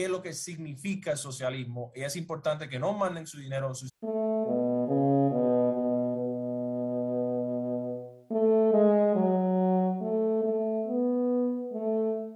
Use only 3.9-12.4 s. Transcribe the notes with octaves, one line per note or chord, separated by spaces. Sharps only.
A3
B2
C#3
B2
B2
B2
A3
G#3
F#3
A3
A3
B3
A3